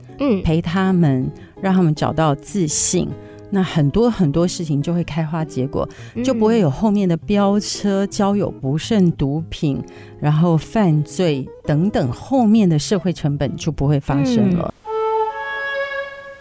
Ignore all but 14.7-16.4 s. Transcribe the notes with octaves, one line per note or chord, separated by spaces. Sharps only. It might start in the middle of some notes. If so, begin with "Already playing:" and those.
A4
C#5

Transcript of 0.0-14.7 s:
嗯，陪他们，让他们找到自信。那很多很多事情就会开花结果，就不会有后面的飙车、交友不慎、毒品，然后犯罪等等，后面的社会成本就不会发生了。